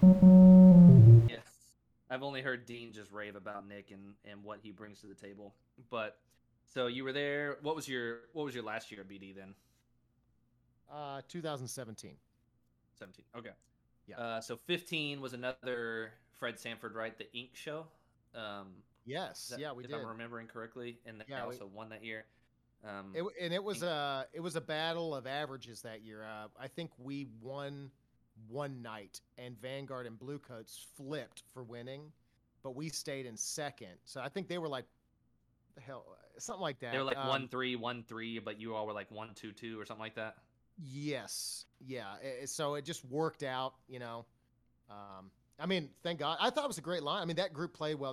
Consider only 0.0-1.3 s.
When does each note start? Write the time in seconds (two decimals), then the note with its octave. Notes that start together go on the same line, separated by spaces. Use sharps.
0.02 F#3
0.22 F#3
0.71 F3
0.89 C3
0.98 A2
1.07 A#2